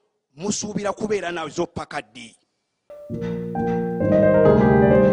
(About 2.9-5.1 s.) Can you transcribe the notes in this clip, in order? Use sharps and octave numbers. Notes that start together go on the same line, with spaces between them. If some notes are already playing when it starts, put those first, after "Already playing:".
Already playing: D5
A#2 F3 A#3
A#2 F3 A#3 G5
G#2 D#3 G3 C5
D#5
C5
A#4
D2 C3 G3 A#3 G#4
G4
D5
D#3 G3 C5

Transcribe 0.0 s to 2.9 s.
musuubira kubeera nazo paka ddi?